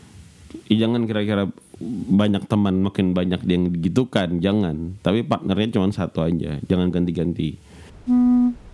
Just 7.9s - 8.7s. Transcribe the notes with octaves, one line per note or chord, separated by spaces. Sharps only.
B3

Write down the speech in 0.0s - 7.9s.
Jangan kira-kira banyak teman makin banyak yang digitukan jangan. Tapi partnernya cuma satu aja jangan ganti-ganti.